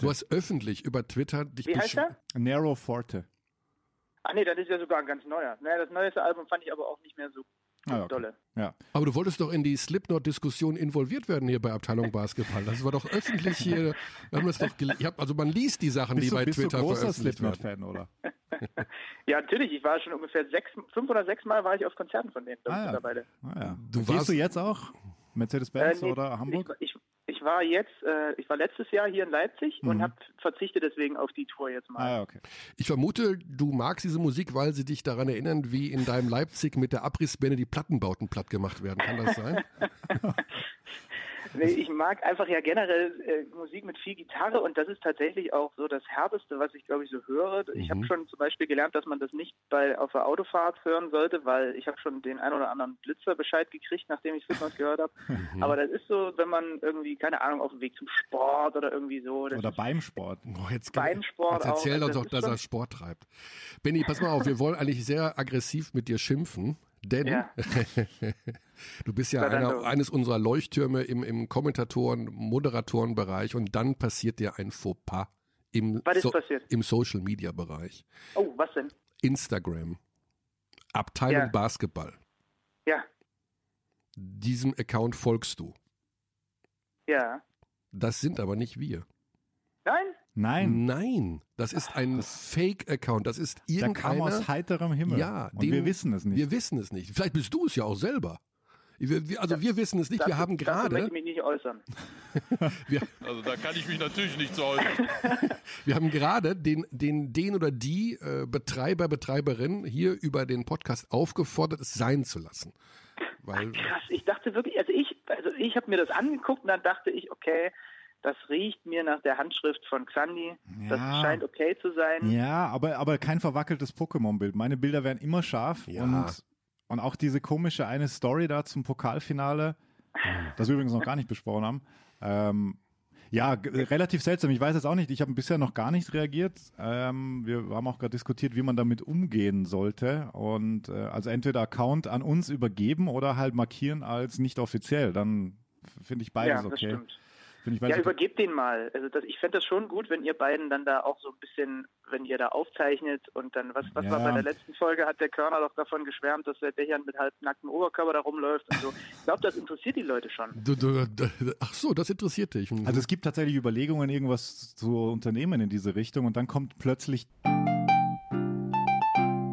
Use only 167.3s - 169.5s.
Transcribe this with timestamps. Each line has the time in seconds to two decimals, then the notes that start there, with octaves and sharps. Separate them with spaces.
167.45 C3 F3 A3 D4 G5
167.67 F5
167.88 G5
168.31 C3 G3 D4 F4
168.73 A5
168.87 G5
169.02 A5
169.15 C3 G3 C4 F4 G5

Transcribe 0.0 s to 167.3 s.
du hast öffentlich über Twitter dich Wie heißt besch- er? Narrow Forte. Ah nee, das ist ja sogar ein ganz neuer. Naja, das neueste Album fand ich aber auch nicht mehr so Ah, okay. dolle. Ja. Aber du wolltest doch in die Slipknot-Diskussion involviert werden hier bei Abteilung Basketball. Das war doch öffentlich hier. Wir haben das doch gele- ich hab, also man liest die Sachen, Bist die du, bei bist du Twitter großer veröffentlicht werden. Slipknot-Fan, oder? Ja, natürlich, ich war schon ungefähr sechs, fünf oder sechs Mal war ich auf Konzerten von denen Ah, ja. mittlerweile. Ah, ja. Du Gehst warst- du jetzt auch? Mercedes-Benz Äh, nee, oder Hamburg? Ich, ich war jetzt, äh, ich war letztes Jahr hier in Leipzig und habe verzichtet deswegen auf die Tour jetzt mal. Mhm. Ah, okay. Ich vermute, du magst diese Musik, weil sie dich daran erinnern, wie in deinem Leipzig mit der Abrissbirne die Plattenbauten platt gemacht werden. Kann das sein? Nee, ich mag einfach ja generell äh, Musik mit viel Gitarre und das ist tatsächlich auch so das Härteste, was ich glaube ich so höre. Ich habe schon zum Beispiel gelernt, dass man das nicht bei auf der Autofahrt hören sollte, weil ich habe schon den ein oder anderen Blitzer Bescheid gekriegt, nachdem ich Slipknot gehört habe. Aber das ist so, wenn man irgendwie keine Ahnung auf dem Weg zum Sport oder irgendwie so. Das Oder beim Sport. Oh, jetzt Beim Sport jetzt erzähl auch. doch, ist dass er Sport treibt. Benny, pass mal auf, wir wollen eigentlich sehr aggressiv mit dir schimpfen, denn Ja. du bist ja einer, eines unserer Leuchttürme im, im Kommentatoren-, Moderatorenbereich und dann passiert dir ein Fauxpas im, Was ist passiert? im Social-Media-Bereich. oh, was denn? Instagram, Abteilung Ja. Basketball. Ja, Diesem Account folgst du. ja. Das sind aber nicht wir. Nein? Nein, Nein, das ist ein Fake-Account. Das ist der kam aus heiterem Himmel. Ja, Und den- wir wissen es nicht. Wir wissen es nicht. Vielleicht bist du es ja auch selber. Wir, wir, also wir wissen es nicht. wir Dazu- haben dazu möchte gerade, ich mich nicht äußern. wir, Also da kann ich mich natürlich nicht zu äußern. wir haben gerade den, den, den oder die äh, Betreiber, Betreiberin hier über den Podcast aufgefordert, es sein zu lassen. Weil, Krass, ich dachte wirklich, also ich, also ich habe mir das angeguckt und dann dachte ich, okay, das riecht mir nach der Handschrift von Xandi. Das Ja. scheint okay zu sein. Ja, aber, aber kein verwackeltes Pokémon-Bild. Meine Bilder werden immer scharf Ja. und, und auch diese komische eine Story da zum Pokalfinale, das wir übrigens noch gar nicht besprochen haben. Ähm, ja, relativ seltsam. Ich weiß es auch nicht. Ich habe bisher noch gar nicht reagiert. Ähm, wir haben auch gerade diskutiert, wie man damit umgehen sollte. Und äh, also entweder Account an uns übergeben oder halt markieren als nicht offiziell. Dann finde ich beides Ja, das okay. stimmt. Finde ich Ja, übergebt den mal. Also das, ich fände das schon gut, wenn ihr beiden dann da auch so ein bisschen, wenn ihr da aufzeichnet und dann, was, was Ja. war bei der letzten Folge, hat der Körner doch davon geschwärmt, dass der Dächern mit halbnacktem Oberkörper da rumläuft und so. Ich glaube, das interessiert die Leute schon. du, du, du, ach so, das interessiert dich. Also es gibt tatsächlich Überlegungen, irgendwas zu unternehmen in diese Richtung und dann kommt plötzlich